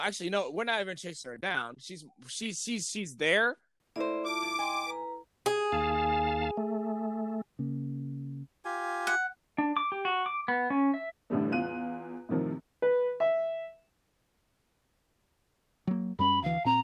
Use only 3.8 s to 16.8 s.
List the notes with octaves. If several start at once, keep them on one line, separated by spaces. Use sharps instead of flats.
A3 A#3 E4 C5 D5
F4 A5 D6
G2
G#2 D#5 G5 G#5 C6
B4 A#5
G#4
D#2 F5 A5
A3
C#3 A#3
F4 G4 G#5
F#5
D4
D6
G4
F#4
D6
B3
C#4
E5
A1 A2 D3 G3 A3
E2 F4 F#6 D#7
A2 C3 D#3 F3
B4
E5
F#3 A#3
F#2 G3 C#4 B5
D2 E3 F5
A#2 C4 A#5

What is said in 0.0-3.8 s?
Actually, no, we're not even chasing her down. She's she's she's she's there